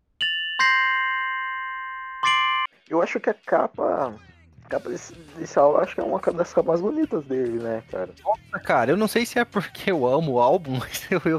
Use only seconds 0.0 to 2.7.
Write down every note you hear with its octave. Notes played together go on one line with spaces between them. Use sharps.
A6 F7 F#7
C6 G6 A#6 C7 F#7
C6 D6 A6 C7 D7 F#7